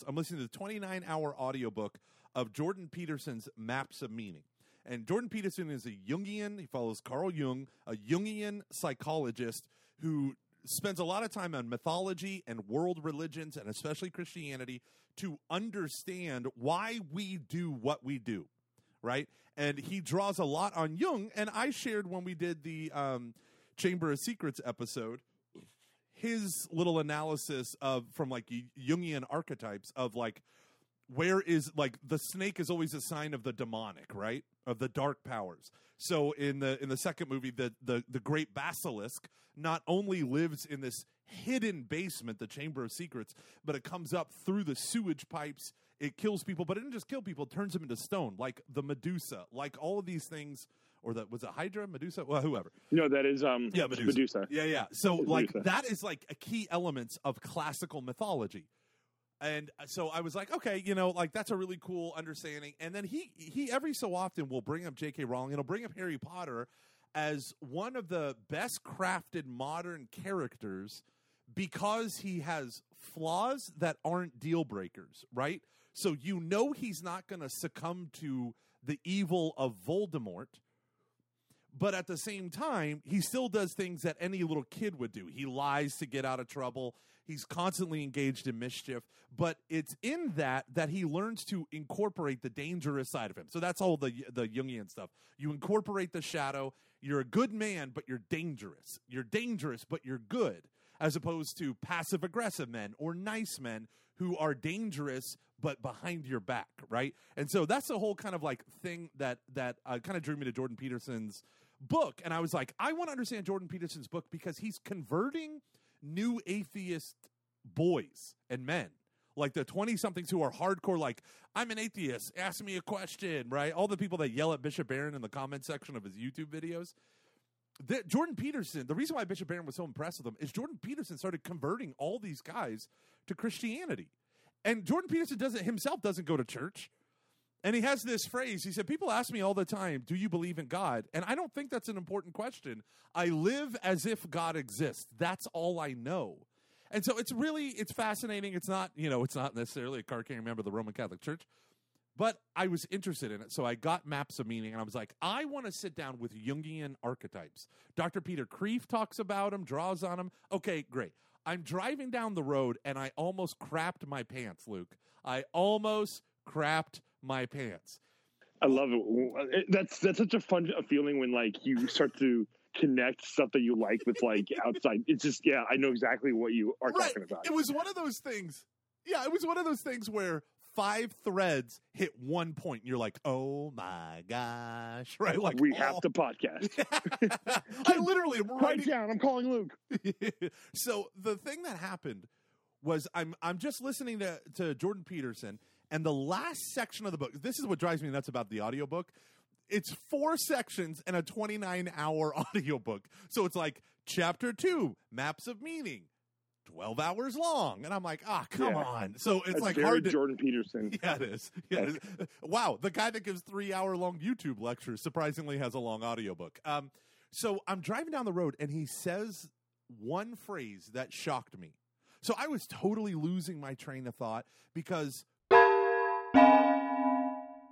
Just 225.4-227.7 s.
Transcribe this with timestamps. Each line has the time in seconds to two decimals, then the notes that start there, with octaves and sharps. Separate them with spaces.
225.51 G4 A#4 F5 A5 B5 G#6
226.34 C4 C#4 D#5 F5 G#5 B5